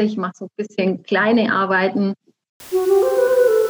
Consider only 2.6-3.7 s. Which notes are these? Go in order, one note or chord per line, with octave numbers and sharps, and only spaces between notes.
F#4
G4
C5
B4
C5
B4
A4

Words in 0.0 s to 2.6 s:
Ich mache so ein bisschen kleine Arbeiten.